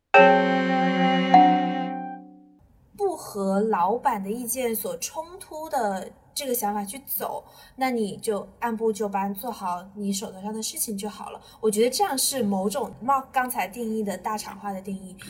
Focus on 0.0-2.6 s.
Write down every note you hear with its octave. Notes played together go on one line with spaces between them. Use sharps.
F#3 C4 G#4 C#5 G5 A5
D4 F#5